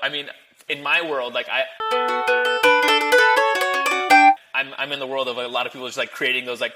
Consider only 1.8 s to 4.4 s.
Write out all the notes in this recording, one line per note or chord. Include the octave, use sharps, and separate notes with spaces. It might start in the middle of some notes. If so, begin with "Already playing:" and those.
Already playing: A4
B3
F#4
B3
A4
D4 B4
D4
A4
A4
B4
A4
A4 C#5
F#4
C#5
C#4
D5
F#4
D4 G5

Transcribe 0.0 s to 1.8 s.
I mean, in my world, like I,